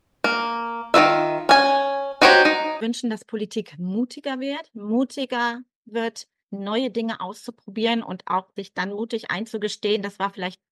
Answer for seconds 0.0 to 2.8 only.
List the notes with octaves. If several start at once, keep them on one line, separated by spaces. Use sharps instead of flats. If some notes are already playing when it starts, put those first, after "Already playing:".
A#3
D#3 F#3 F4 E5
C#4 G#5
D#4 F#4 G4 C5 C#5
D#4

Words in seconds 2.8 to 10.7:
wünschen, dass Politik mutiger wird, mutiger wird, neue Dinge auszuprobieren und auch sich dann mutig einzugestehen, das war vielleicht